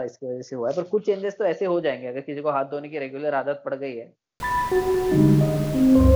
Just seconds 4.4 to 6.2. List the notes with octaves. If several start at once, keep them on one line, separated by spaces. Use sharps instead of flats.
B5 A6
F#4
D3 G3 G#3 D#4
D#5
C4
C#2 F#2 C5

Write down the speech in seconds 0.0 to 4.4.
इसकी वजह से हुआ है पर कुछ चेंजेस तो ऐसे हो जाएँगे अगर किसी को हाथ धोने की रेगुलर आदत पड़ गई है